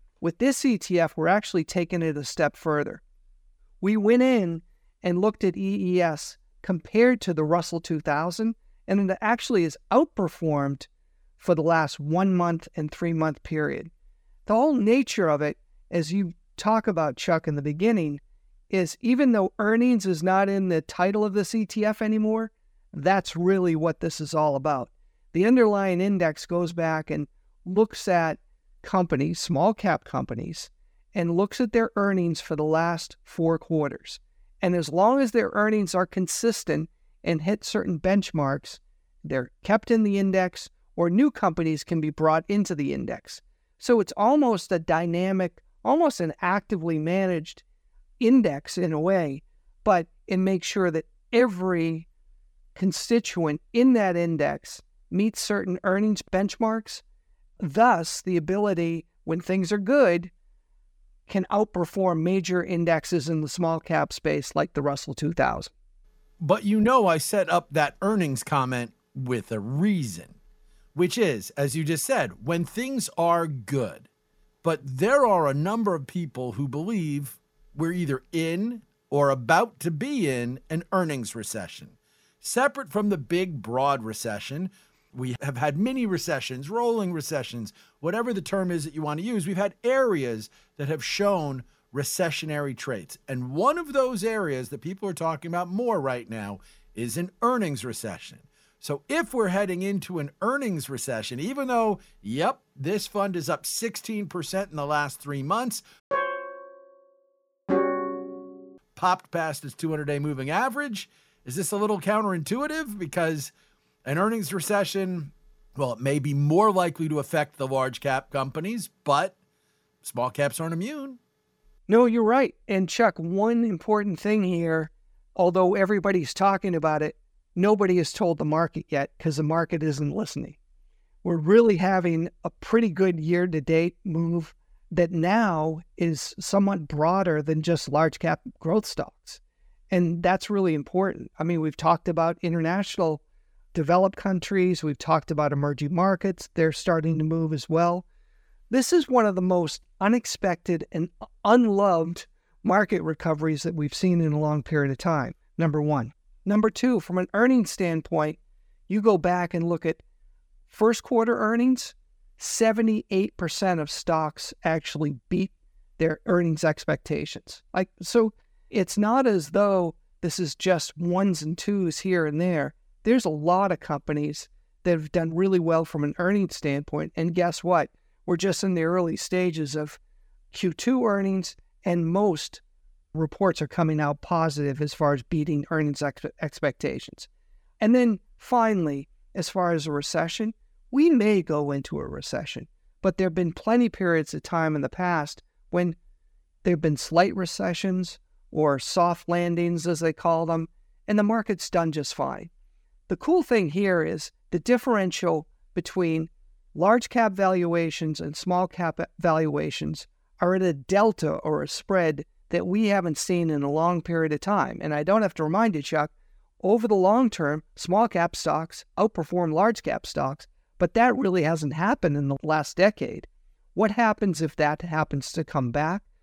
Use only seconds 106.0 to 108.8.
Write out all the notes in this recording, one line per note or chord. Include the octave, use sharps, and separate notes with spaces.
C5 C#5
G3 C#4 F#4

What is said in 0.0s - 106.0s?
with this ETF, we're actually taking it a step further. We went in and looked at EES compared to the Russell 2000, and it actually is outperformed for the last one month and three month period. The whole nature of it, as you talk about, Chuck, in the beginning, is even though earnings is not in the title of this ETF anymore, that's really what this is all about. The underlying index goes back and looks at companies, small cap companies, and looks at their earnings for the last four quarters. And as long as their earnings are consistent and hit certain benchmarks, they're kept in the index or new companies can be brought into the index. So it's almost a dynamic, almost an actively managed index in a way, but it makes sure that every constituent in that index meets certain earnings benchmarks. Thus, the ability, when things are good, can outperform major indexes in the small cap space like the Russell 2000. But you know, I set up that earnings comment with a reason, which is, as you just said, when things are good. But there are a number of people who believe we're either in or about to be in an earnings recession. Separate from the big, broad recession, we have had mini recessions, rolling recessions, whatever the term is that you want to use. We've had areas that have shown recessionary traits. And one of those areas that people are talking about more right now is an earnings recession. So if we're heading into an earnings recession, even though, yep, this fund is up 16% in the last three months,